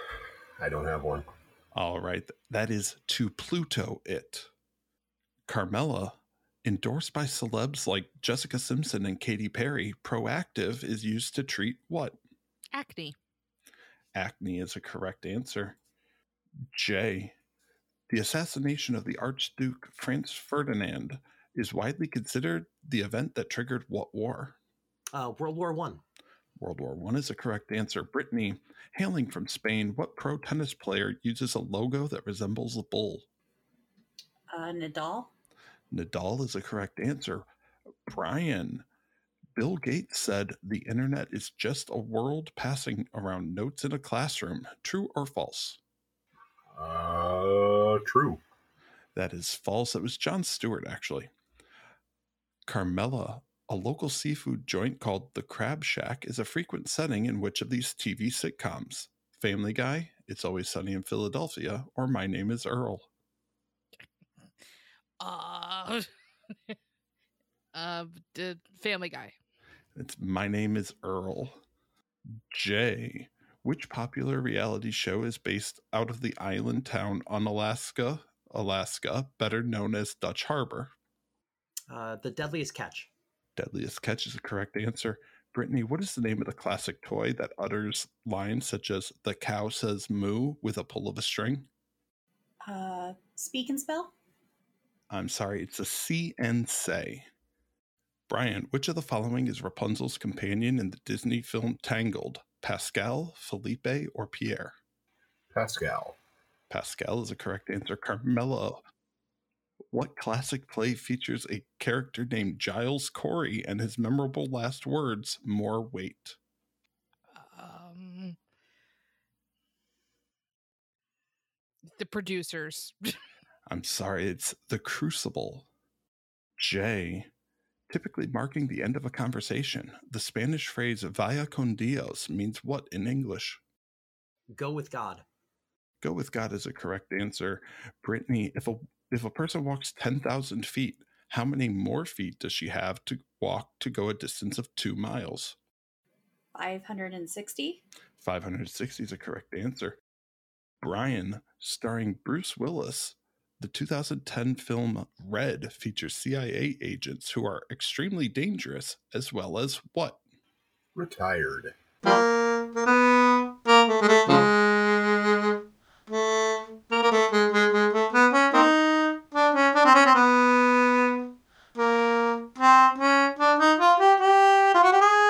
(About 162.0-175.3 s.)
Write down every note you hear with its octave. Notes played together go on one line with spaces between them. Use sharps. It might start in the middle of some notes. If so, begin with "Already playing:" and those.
F3 G3 A#3
A#3
B3
A#3
A3
G#3
A3
C#3 F3 G#3
A3
A#3
A#3
A3
G#3
G#3
G#3
A3
B3
C#4
A#3 C4 D#4
D4
C#4
D4
C4
C#4
C4
B3
A#3
C4
C#4
D4
D#4
F4
G4
G4
F4
F#4
G4
G#4